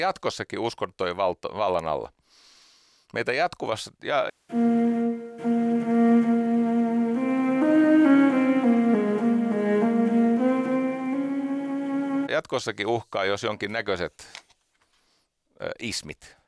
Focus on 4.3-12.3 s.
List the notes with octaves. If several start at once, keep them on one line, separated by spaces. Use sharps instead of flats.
A#3
A#3
A#3
A#3
C4
D#4
C#4
C4
A#3
G#3
A#3
G#3
A#3
A#3
C4
C4
C#4